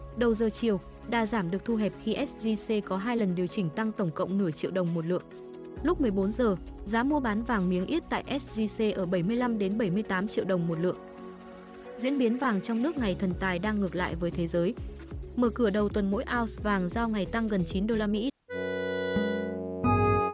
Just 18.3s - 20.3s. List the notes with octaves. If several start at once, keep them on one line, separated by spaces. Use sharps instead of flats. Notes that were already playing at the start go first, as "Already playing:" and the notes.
F#2 B4
G#3
A1 G2 B3 G#4 D#6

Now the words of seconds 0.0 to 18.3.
đầu giờ chiều, đà giảm được thu hẹp khi SJC có hai lần điều chỉnh tăng tổng cộng nửa triệu đồng một lượng. Lúc 14 giờ, giá mua bán vàng miếng yết tại SJC ở 75 đến 78 triệu đồng một lượng. Diễn biến vàng trong nước ngày thần tài đang ngược lại với thế giới. Mở cửa đầu tuần mỗi ounce vàng giao ngày tăng gần 9 đô la Mỹ